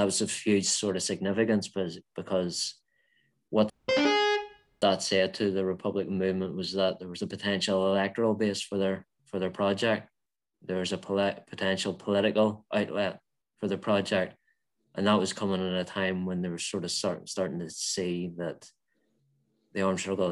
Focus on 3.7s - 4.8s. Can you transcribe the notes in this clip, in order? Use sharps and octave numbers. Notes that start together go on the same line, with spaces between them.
C5
D4
G#4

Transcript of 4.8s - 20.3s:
that said to the Republican movement was that there was a potential electoral base for their for their project there's a polit- potential political outlet for the project. And that was coming at a time when they were sort of start, starting to see that the armed struggle